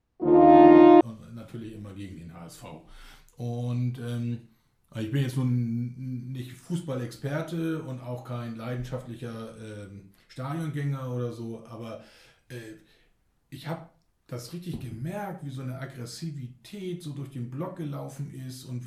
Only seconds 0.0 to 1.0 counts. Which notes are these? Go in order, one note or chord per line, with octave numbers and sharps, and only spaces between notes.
D#2 D3 F3 A#3 D#4 F4